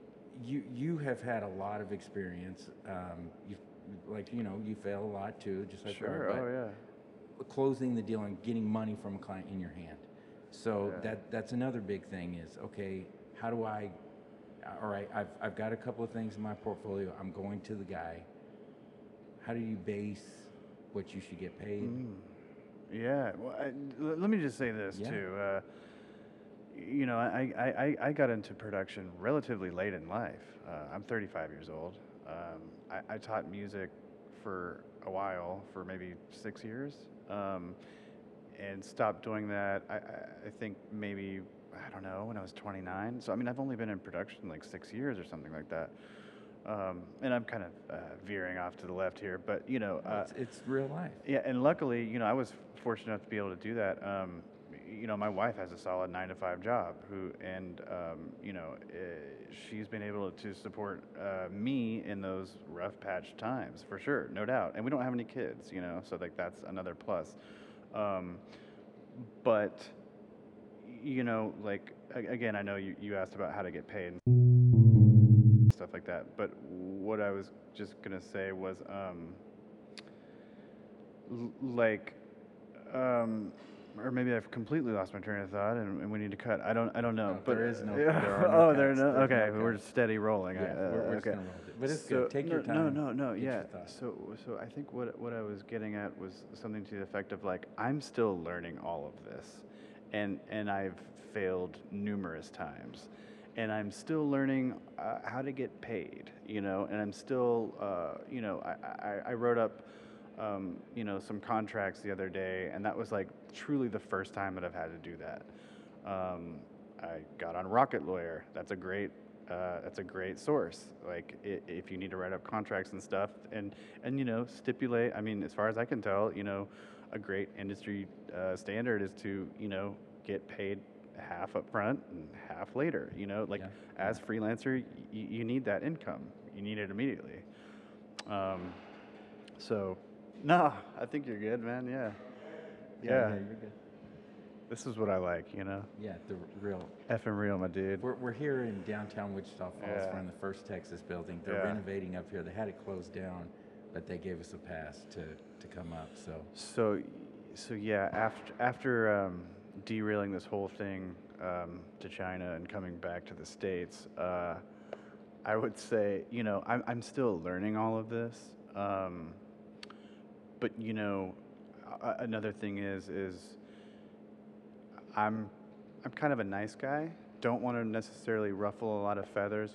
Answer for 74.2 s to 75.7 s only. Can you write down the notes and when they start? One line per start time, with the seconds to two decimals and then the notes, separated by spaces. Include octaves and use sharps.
74.27 B2
74.73 A2
74.95 G#2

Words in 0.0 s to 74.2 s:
You you have had a lot of experience. Um, you like you know you fail a lot too, just like Sure. but Oh yeah. closing the deal and getting money from a client in your hand. So Yeah. that that's another big thing is okay. How do I? All right, I've I've got a couple of things in my portfolio. I'm going to the guy. How do you base what you should get paid? Mm. Yeah. Well, I, l- let me just say this Yeah. too. Uh, you know, I, I, I, got into production relatively late in life. Uh, I'm 35 years old. Um, I, I taught music for a while, for maybe six years, um, and stopped doing that. I, I think maybe I don't know when I was 29. So I mean, I've only been in production like six years or something like that. Um, and I'm kind of uh, veering off to the left here, but you know, uh, it's, it's real life. yeah, and luckily, you know, I was fortunate enough to be able to do that. Um, you know, my wife has a solid nine to five job, who, and um, you know, uh, she's been able to support uh, me in those rough patch times for sure, no doubt. And we don't have any kids, you know, so like that's another plus. Um, but you know, like again, I know you, you asked about how to get paid and